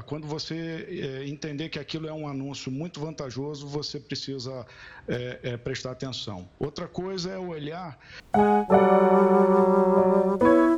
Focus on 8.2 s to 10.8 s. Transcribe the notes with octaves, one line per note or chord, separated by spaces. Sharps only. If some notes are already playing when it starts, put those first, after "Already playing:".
G#3 F#5 G#5
F#3 G3 A4 D5 F#5
D5
B3 E4 C#5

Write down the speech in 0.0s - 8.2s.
Quando você é, entender que aquilo é um anúncio muito vantajoso, você precisa é, é, prestar atenção. Outra coisa é olhar